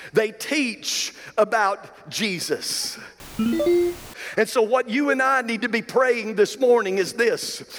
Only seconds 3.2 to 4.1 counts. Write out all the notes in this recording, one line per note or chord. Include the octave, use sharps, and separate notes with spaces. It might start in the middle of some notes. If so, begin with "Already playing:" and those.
A3
A#3
E4
D5
F4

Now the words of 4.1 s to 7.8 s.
And so, what you and I need to be praying this morning is this